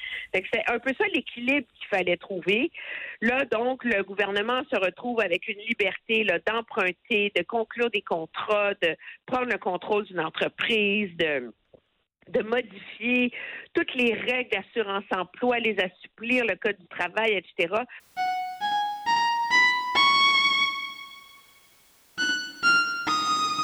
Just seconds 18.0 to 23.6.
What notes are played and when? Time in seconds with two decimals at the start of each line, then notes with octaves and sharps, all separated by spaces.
18.17 F#5
18.61 G#5
19.07 A#5
19.51 B5
19.96 C#6
22.19 F#6
22.64 F6
23.08 D#6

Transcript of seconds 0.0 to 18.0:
C'est un peu ça l'équilibre qu'il fallait trouver. Là, donc, le gouvernement se retrouve avec une liberté d'emprunter, de conclure des contrats, de prendre le contrôle d'une entreprise, de de modifier toutes les règles d'assurance emploi, les assouplir, le code du travail, etc.,